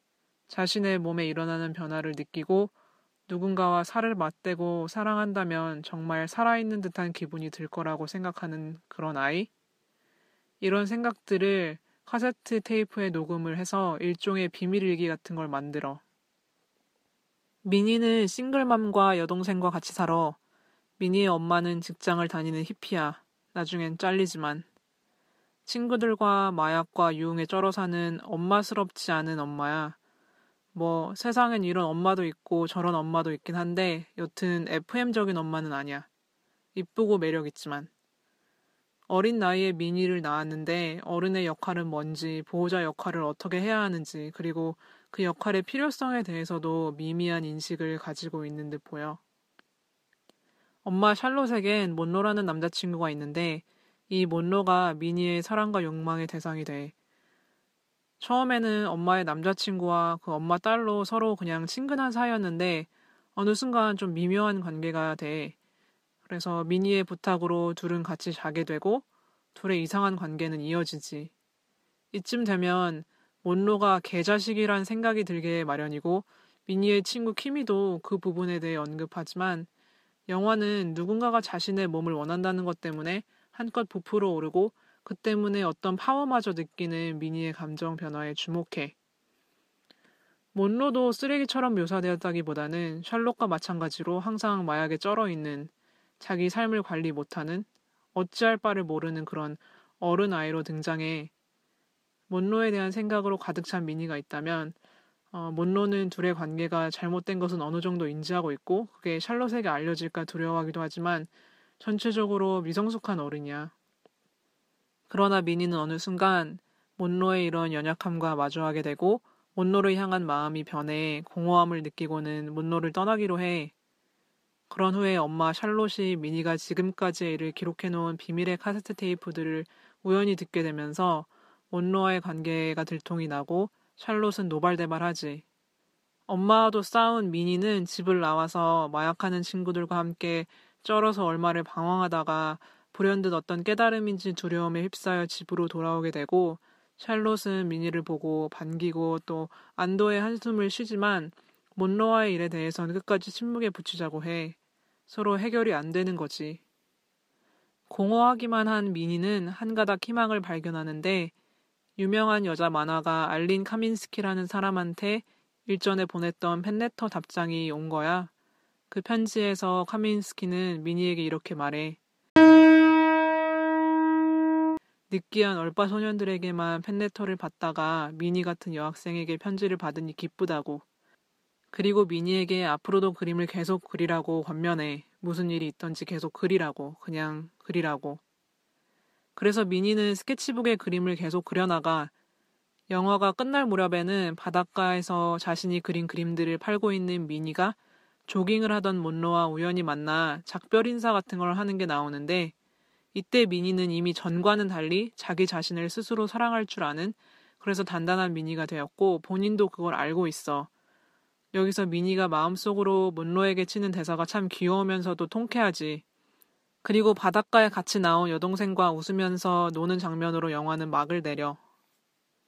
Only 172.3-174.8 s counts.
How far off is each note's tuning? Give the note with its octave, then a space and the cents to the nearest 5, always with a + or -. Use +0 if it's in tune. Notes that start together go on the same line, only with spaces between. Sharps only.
D#4 +35